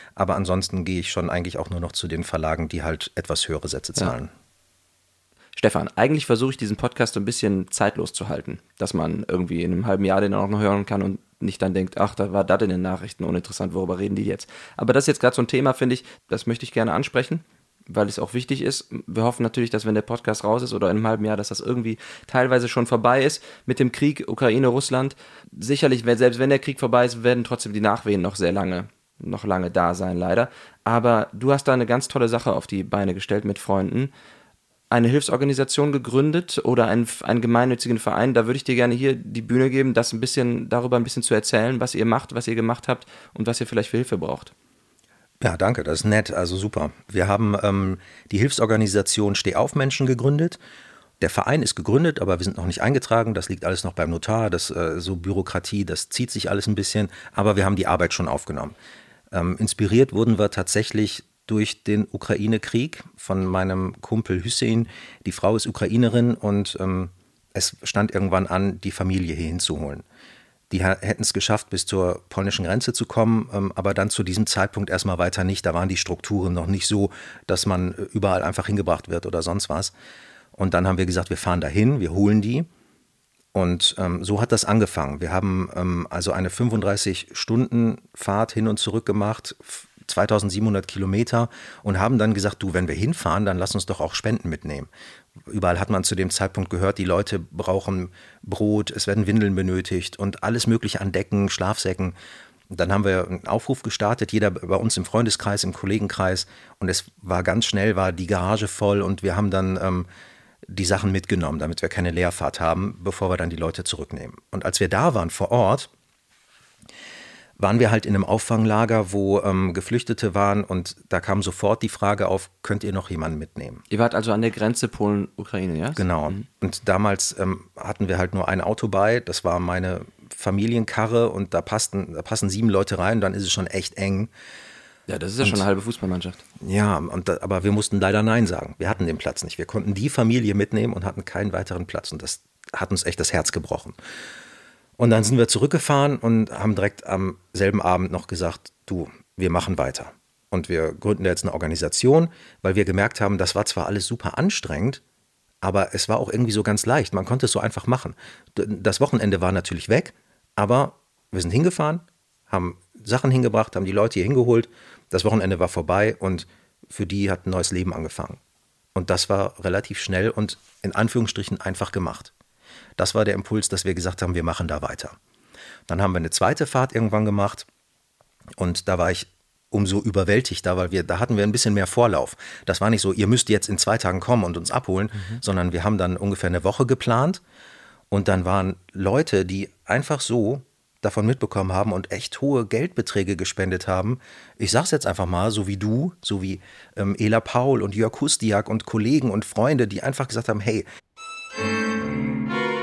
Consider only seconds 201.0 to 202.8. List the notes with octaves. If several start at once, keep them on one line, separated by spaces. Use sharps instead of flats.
E6
G#2 A3 C#4 A4 C5 G6
D2 C3
F4 F#4 A#4 B4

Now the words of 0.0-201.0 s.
aber ansonsten gehe ich schon eigentlich auch nur noch zu den Verlagen, die halt etwas höhere Sätze zahlen. Stefan, eigentlich versuche ich diesen Podcast so ein bisschen zeitlos zu halten, dass man irgendwie in einem halben Jahr den auch noch hören kann und nicht dann denkt, ach, da war das in den Nachrichten uninteressant, worüber reden die jetzt. Aber das ist jetzt gerade so ein Thema, finde ich, das möchte ich gerne ansprechen, weil es auch wichtig ist. Wir hoffen natürlich, dass wenn der Podcast raus ist oder in einem halben Jahr, dass das irgendwie teilweise schon vorbei ist mit dem Krieg Ukraine, Russland. Sicherlich, selbst wenn der Krieg vorbei ist, werden trotzdem die Nachwehen noch sehr lange, noch lange da sein, leider. Aber du hast da eine ganz tolle Sache auf die Beine gestellt mit Freunden eine Hilfsorganisation gegründet oder einen, einen gemeinnützigen Verein. Da würde ich dir gerne hier die Bühne geben, das ein bisschen darüber ein bisschen zu erzählen, was ihr macht, was ihr gemacht habt und was ihr vielleicht für Hilfe braucht. Ja, danke, das ist nett, also super. Wir haben ähm, die Hilfsorganisation Stehaufmenschen gegründet. Der Verein ist gegründet, aber wir sind noch nicht eingetragen. Das liegt alles noch beim Notar. Das äh, so Bürokratie, das zieht sich alles ein bisschen. Aber wir haben die Arbeit schon aufgenommen. Ähm, inspiriert wurden wir tatsächlich durch den Ukraine-Krieg von meinem Kumpel Hussein. Die Frau ist Ukrainerin und ähm, es stand irgendwann an, die Familie hier hinzuholen. Die hätten es geschafft, bis zur polnischen Grenze zu kommen, ähm, aber dann zu diesem Zeitpunkt erstmal weiter nicht. Da waren die Strukturen noch nicht so, dass man äh, überall einfach hingebracht wird oder sonst was. Und dann haben wir gesagt, wir fahren dahin, wir holen die. Und ähm, so hat das angefangen. Wir haben ähm, also eine 35-Stunden-Fahrt hin und zurück gemacht, 2700 Kilometer und haben dann gesagt, du, wenn wir hinfahren, dann lass uns doch auch Spenden mitnehmen. Überall hat man zu dem Zeitpunkt gehört, die Leute brauchen Brot, es werden Windeln benötigt und alles Mögliche an Decken, Schlafsäcken. Dann haben wir einen Aufruf gestartet, jeder bei uns im Freundeskreis, im Kollegenkreis. Und es war ganz schnell, war die Garage voll und wir haben dann ähm, die Sachen mitgenommen, damit wir keine Leerfahrt haben, bevor wir dann die Leute zurücknehmen. Und als wir da waren vor Ort, waren wir halt in einem Auffanglager, wo ähm, Geflüchtete waren und da kam sofort die Frage auf, könnt ihr noch jemanden mitnehmen? Ihr wart also an der Grenze Polen-Ukraine, ja? Genau. Und damals ähm, hatten wir halt nur ein Auto bei, das war meine Familienkarre und da passten, da passen sieben Leute rein, dann ist es schon echt eng. Ja, das ist ja schon eine halbe Fußballmannschaft. Ja, und da, aber wir mussten leider Nein sagen. Wir hatten den Platz nicht. Wir konnten die Familie mitnehmen und hatten keinen weiteren Platz. Und das hat uns echt das Herz gebrochen. Und dann sind wir zurückgefahren und haben direkt am selben Abend noch gesagt, du, wir machen weiter. Und wir gründen jetzt eine Organisation, weil wir gemerkt haben, das war zwar alles super anstrengend, aber es war auch irgendwie so ganz leicht. Man konnte es so einfach machen. Das Wochenende war natürlich weg, aber wir sind hingefahren, haben Sachen hingebracht, haben die Leute hier hingeholt. Das Wochenende war vorbei und für die hat ein neues Leben angefangen. Und das war relativ schnell und in Anführungsstrichen einfach gemacht. Das war der Impuls, dass wir gesagt haben, wir machen da weiter. Dann haben wir eine zweite Fahrt irgendwann gemacht und da war ich umso überwältigter, weil wir, da hatten wir ein bisschen mehr Vorlauf. Das war nicht so, ihr müsst jetzt in zwei Tagen kommen und uns abholen, sondern wir haben dann ungefähr eine Woche geplant und dann waren Leute, die einfach so davon mitbekommen haben und echt hohe Geldbeträge gespendet haben. Ich sag's jetzt einfach mal, so wie du, so wie ähm, Ela Paul und Jörg Hustiak und Kollegen und Freunde, die einfach gesagt haben, hey,